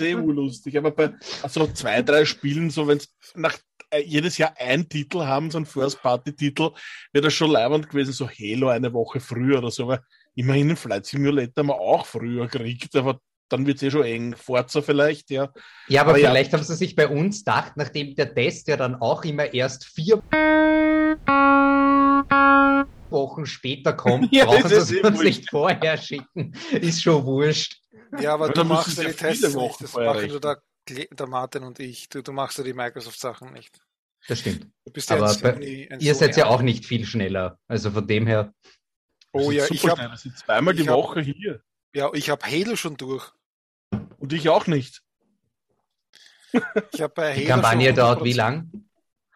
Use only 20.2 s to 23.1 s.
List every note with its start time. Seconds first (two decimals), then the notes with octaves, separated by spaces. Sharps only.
20.33 D#4
21.28 C#4
22.31 C#4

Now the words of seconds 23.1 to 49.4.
Wochen später kommt, ja, brauchen sie es eh uns nicht vorher schicken. Ist schon wurscht. Ja, aber, du machst ja die Tests nicht. Das machen nur der, der Martin und ich. Du, du machst ja die Microsoft-Sachen nicht. Das stimmt. aber bei, ihr seid ja auch nicht viel schneller. Also von dem her. Oh ja, ich habe zweimal die Woche hab, hier. Ja, ich habe Halo schon durch. Und ich auch nicht. Ich habe bei Halo Die Kampagne dauert wie lang?